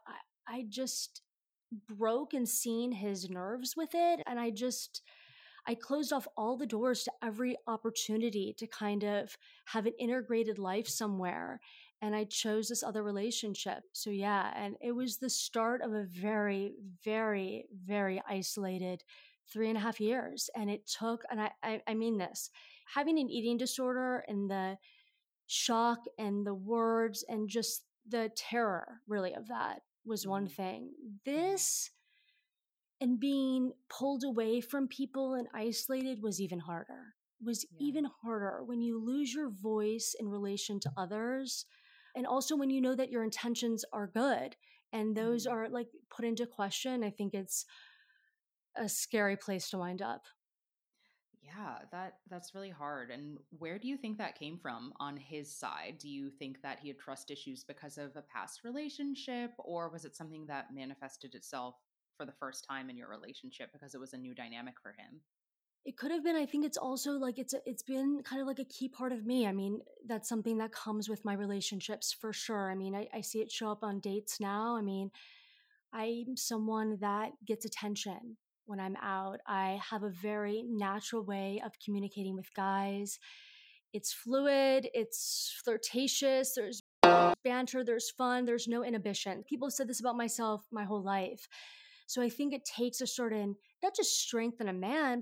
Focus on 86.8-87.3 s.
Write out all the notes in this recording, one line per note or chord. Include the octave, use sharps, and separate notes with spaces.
F3